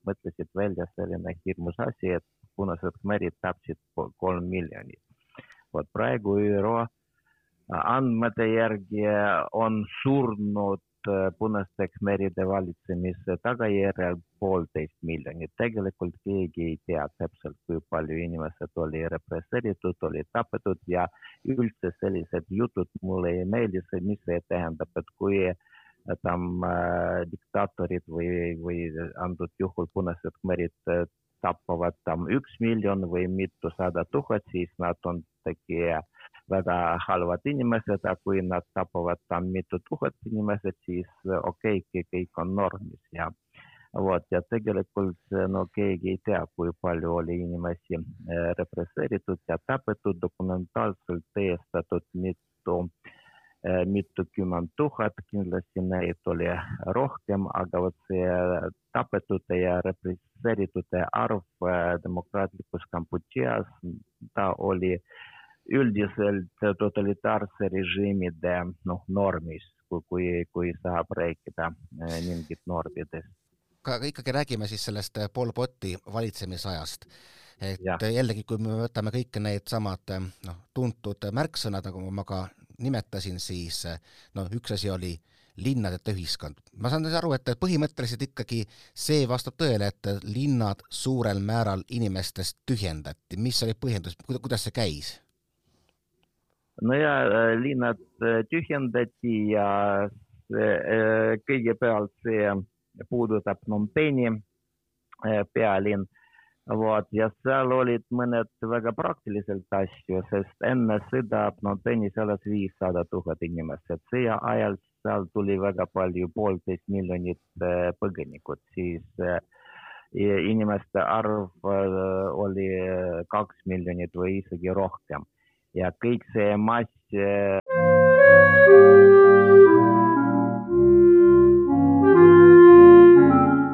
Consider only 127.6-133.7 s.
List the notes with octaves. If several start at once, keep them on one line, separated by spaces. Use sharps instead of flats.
G2 E3 A#3 C5
G2 E3 A#3 C#5
G#2 G3 A#3 G4
G#2 G3 A#3
A#2 G3 A#3 E4
A#2 G3 A#3 C#4
C#4
C#2 C3 G3 F4
C#2 C3 G3
G2 E3 A#3 C#4
G4
G2 E3 A#3 F4
F2 C#3 G3 A#3
F2 C#3 G3 A#3 C#4
C4
C#4